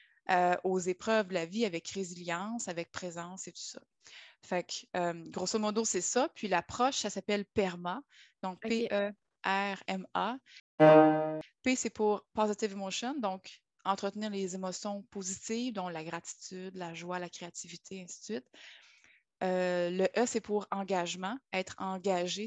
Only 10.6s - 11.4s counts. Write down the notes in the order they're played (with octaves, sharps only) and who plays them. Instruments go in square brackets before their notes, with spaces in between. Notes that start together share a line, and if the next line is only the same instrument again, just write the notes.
[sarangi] D#3